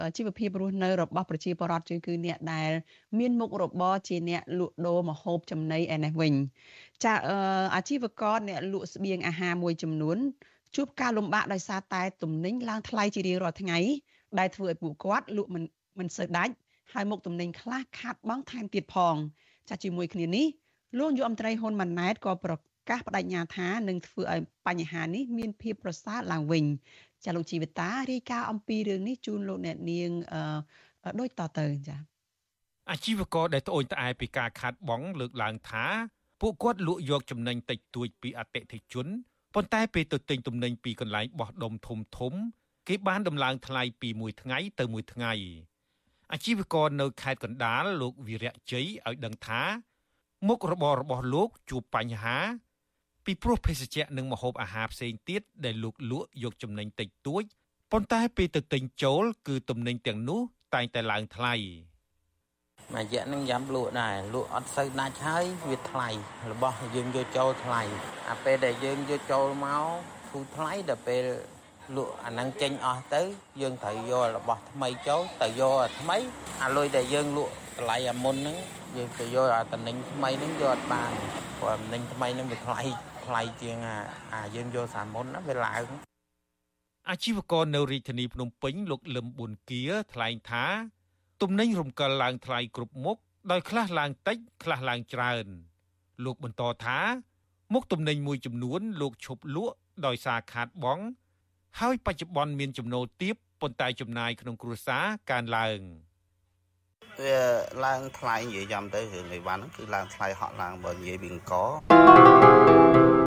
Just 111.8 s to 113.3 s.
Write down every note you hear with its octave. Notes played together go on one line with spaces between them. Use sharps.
E3 F4
F#4
C3
G4
C3 G#4
E3
C3